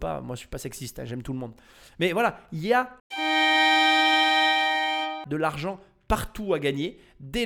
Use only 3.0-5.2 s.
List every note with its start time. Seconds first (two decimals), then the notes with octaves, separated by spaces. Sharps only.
3.17 D#4 G5